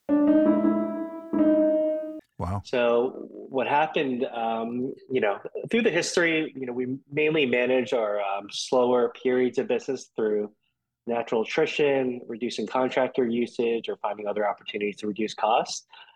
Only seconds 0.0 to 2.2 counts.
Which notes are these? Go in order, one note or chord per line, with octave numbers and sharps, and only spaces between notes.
D4
D#4
E4
E4
E4
D#4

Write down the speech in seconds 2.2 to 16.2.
Wow. So what happened, um, you know, through the history, you know, we mainly manage our um, slower periods of business through natural attrition, reducing contractor usage, or finding other opportunities to reduce costs.